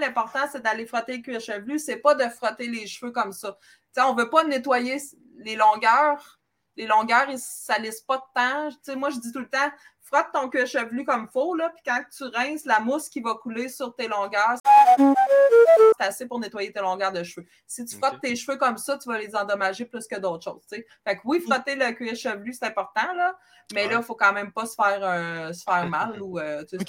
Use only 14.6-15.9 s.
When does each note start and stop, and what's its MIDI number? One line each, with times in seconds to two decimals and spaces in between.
14.67 14.85 80
14.86 14.94 78
14.98 15.13 61
15.16 15.27 79
15.29 15.49 73
15.51 15.66 70
15.67 15.78 76
15.78 15.90 69